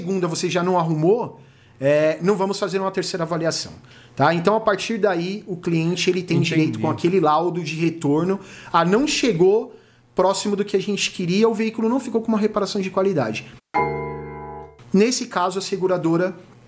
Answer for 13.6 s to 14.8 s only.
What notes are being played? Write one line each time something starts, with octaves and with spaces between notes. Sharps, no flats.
D2 G4 A#4 G#5 B5 C7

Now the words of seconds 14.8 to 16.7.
Nesse caso, a seguradora